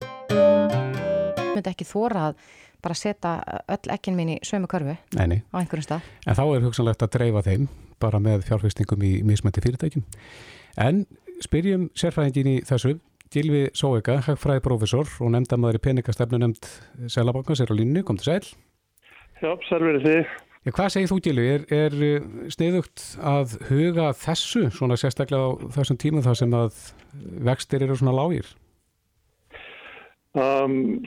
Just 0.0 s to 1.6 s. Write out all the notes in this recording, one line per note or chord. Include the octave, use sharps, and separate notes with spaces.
C4
G2 G#3 D4
C3 F4
E2 G3
C#4 F4